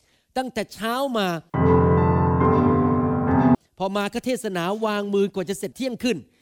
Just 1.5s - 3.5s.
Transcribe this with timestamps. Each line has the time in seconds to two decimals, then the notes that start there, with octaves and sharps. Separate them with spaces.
1.54 F1 F2 D3 G3 B5
1.97 A5
2.40 A1 G2 D3 G3 B3 C6
3.27 E2 C3 G3 B3